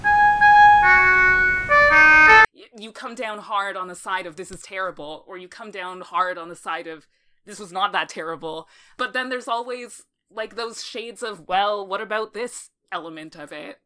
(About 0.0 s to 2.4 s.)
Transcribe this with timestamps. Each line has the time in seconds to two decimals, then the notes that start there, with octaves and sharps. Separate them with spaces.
0.05 G#5
0.42 G#5
0.84 F#4
1.70 D5
1.91 D#4
2.28 A4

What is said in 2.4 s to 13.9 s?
you come down hard on the side of this is terrible or you come down hard on the side of this was not that terrible but then there's always like those shades of well what about this element of it?